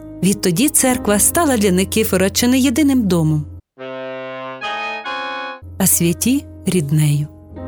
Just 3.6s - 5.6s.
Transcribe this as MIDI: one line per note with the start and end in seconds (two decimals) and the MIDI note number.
3.79 4.55 48
4.62 4.98 45
4.62 4.98 57
4.62 4.98 63
4.62 4.98 75
4.62 4.98 80
5.04 5.51 60
5.04 5.51 61
5.04 5.51 65
5.04 5.51 73
5.04 5.51 78
5.04 5.51 80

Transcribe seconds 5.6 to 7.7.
а святі ріднею.